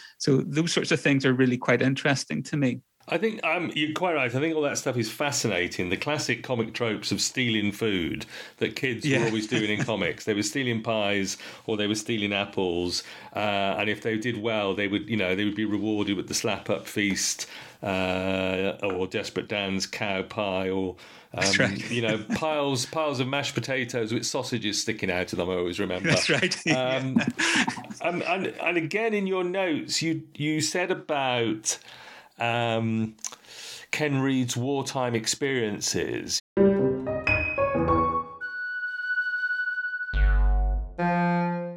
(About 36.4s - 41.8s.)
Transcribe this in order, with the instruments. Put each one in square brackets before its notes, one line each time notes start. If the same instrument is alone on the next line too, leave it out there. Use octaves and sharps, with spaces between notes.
[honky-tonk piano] G3
C3
D#5
D#7
C#5
E2
C#6
[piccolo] F#6
[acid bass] G1
[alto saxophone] F3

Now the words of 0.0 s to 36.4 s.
So those sorts of things are really quite interesting to me. I think um, you're quite right. I think all that stuff is fascinating. The classic comic tropes of stealing food that kids yeah. were always doing in comics. They were stealing pies or they were stealing apples, uh, and if they did well, they would, you know, they would be rewarded with the slap up feast uh, or Desperate Dan's cow pie or. Um, right. you know, piles piles of mashed potatoes with sausages sticking out of them. I always remember. That's right. Um, and, and, and again, in your notes, you you said about um, Ken Reid's wartime experiences.